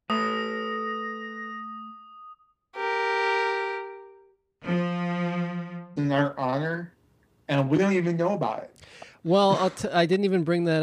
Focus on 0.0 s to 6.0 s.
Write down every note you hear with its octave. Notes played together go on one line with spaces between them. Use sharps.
A3 A4 B4 D#6 A#6
G4 A#4
F3